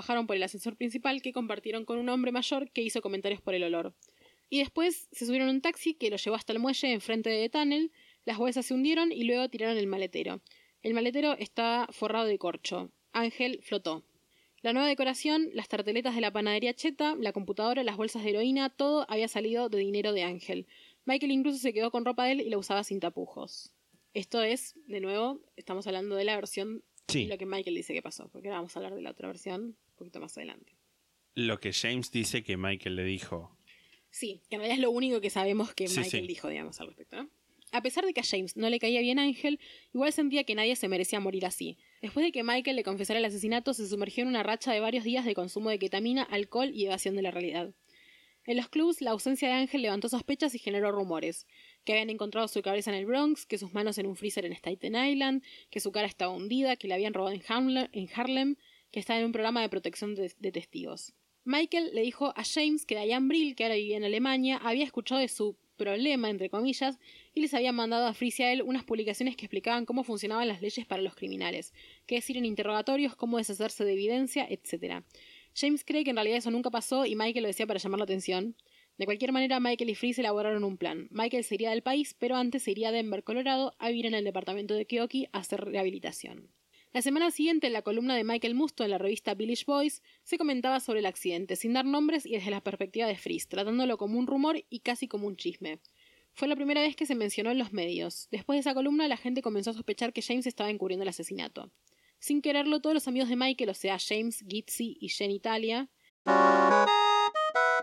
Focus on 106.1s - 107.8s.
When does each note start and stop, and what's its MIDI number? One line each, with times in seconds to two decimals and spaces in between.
106.27 106.69 55
106.27 106.69 61
106.27 106.69 65
106.27 106.69 66
106.70 106.84 56
106.70 106.84 71
106.70 106.84 73
106.86 107.27 68
106.86 107.27 82
106.86 107.27 87
107.35 107.49 75
107.55 107.79 71
107.55 107.79 76
107.55 107.79 78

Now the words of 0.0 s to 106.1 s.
bajaron por el ascensor principal que compartieron con un hombre mayor que hizo comentarios por el olor. Y después se subieron a un taxi que lo llevó hasta el muelle enfrente de Tunnel, las bolsas se hundieron y luego tiraron el maletero. El maletero está forrado de corcho. Ángel flotó. La nueva decoración, las tarteletas de la panadería cheta, la computadora, las bolsas de heroína, todo había salido de dinero de Ángel. Michael incluso se quedó con ropa de él y la usaba sin tapujos. Esto es, de nuevo, estamos hablando de la versión Sí. y lo que Michael dice que pasó, porque ahora vamos a hablar de la otra versión un poquito más adelante. Lo que James dice que Michael le dijo. Sí, que en realidad es lo único que sabemos que Sí, Michael sí. dijo, digamos, al respecto, ¿no? A pesar de que a James no le caía bien Ángel, igual sentía que nadie se merecía morir así. Después de que Michael le confesara el asesinato, se sumergió en una racha de varios días de consumo de ketamina, alcohol y evasión de la realidad. En los clubs, la ausencia de Ángel levantó sospechas y generó rumores. Que habían encontrado su cabeza en el Bronx, que sus manos en un freezer en Staten Island, que su cara estaba hundida, que le habían robado en Harlem, en Harlem que estaba en un programa de protección de, testigos. Michael le dijo a James que Diane Brill, que ahora vivía en Alemania, había escuchado de su problema, entre comillas, y les había mandado a él unas publicaciones que explicaban cómo funcionaban las leyes para los criminales, qué decir en interrogatorios, cómo deshacerse de evidencia, etc. James cree que en realidad eso nunca pasó y Michael lo decía para llamar la atención. De cualquier manera, Michael y Fritz elaboraron un plan. Michael se iría del país, pero antes se iría a Denver, Colorado, a vivir en el departamento de Keoki a hacer rehabilitación. La semana siguiente, en la columna de Michael Musto en la revista Village Boys, se comentaba sobre el accidente, sin dar nombres y desde la perspectiva de Frizz, tratándolo como un rumor y casi como un chisme. Fue la primera vez que se mencionó en los medios. Después de esa columna, la gente comenzó a sospechar que James estaba encubriendo el asesinato. Sin quererlo, todos los amigos de Michael, o sea, James, Gitzy y Jen Italia,